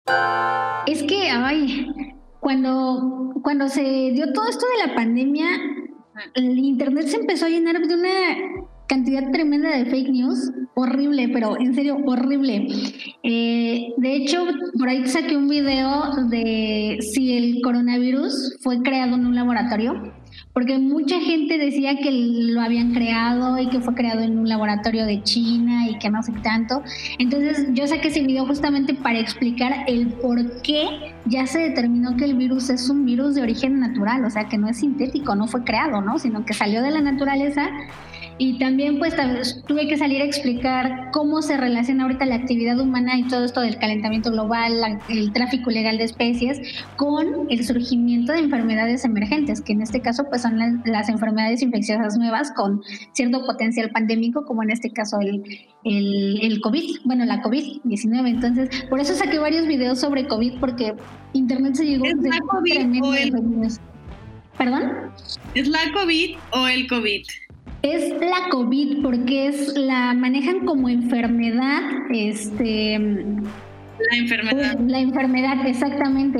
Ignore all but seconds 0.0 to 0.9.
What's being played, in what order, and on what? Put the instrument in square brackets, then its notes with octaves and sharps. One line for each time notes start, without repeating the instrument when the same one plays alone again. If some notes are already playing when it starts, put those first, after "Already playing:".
[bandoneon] A#2 F4 A4 [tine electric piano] C5 F#6 [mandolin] G5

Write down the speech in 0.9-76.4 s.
es que, ay, cuando, cuando se dio todo esto de la pandemia, el internet se empezó a llenar de una cantidad tremenda de fake news, horrible, pero en serio, horrible. Eh, de hecho, por ahí saqué un video de si el coronavirus fue creado en un laboratorio porque mucha gente decía que lo habían creado y que fue creado en un laboratorio de China y que no sé tanto. Entonces yo saqué ese video justamente para explicar el por qué ya se determinó que el virus es un virus de origen natural, o sea que no es sintético, no fue creado, ¿no? Sino que salió de la naturaleza y también pues tuve que salir a explicar cómo se relaciona ahorita la actividad humana y todo esto del calentamiento global, el tráfico ilegal de especies, con el surgimiento de enfermedades emergentes, que en este caso pues son las, enfermedades infecciosas nuevas con cierto potencial pandémico, como en este caso el, el, COVID, bueno, la COVID-19. Entonces, por eso saqué varios videos sobre COVID, porque Internet se llegó... ¿Es la COVID o el... ¿Perdón? ¿Es la COVID o el COVID? Es la COVID porque es la manejan como enfermedad, este la enfermedad. La enfermedad, exactamente.